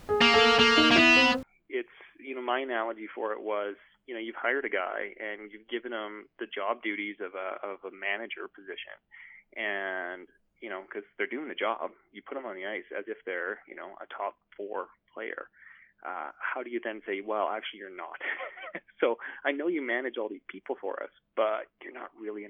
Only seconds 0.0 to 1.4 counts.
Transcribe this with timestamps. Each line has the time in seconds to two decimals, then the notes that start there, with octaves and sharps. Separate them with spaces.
0.09 G#4
0.21 A#3
0.34 A4
0.59 A#3 A4
0.77 D#4
0.91 A#3
0.96 B3 E4
1.16 C4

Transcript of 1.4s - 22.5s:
It's you know my analogy for it was you know you've hired a guy and you've given him the job duties of a of a manager position, and you know because they're doing the job, you put them on the ice as if they're you know a top four player. Uh, how do you then say, well, actually, you're not? so I know you manage all these people for us, but you're not really a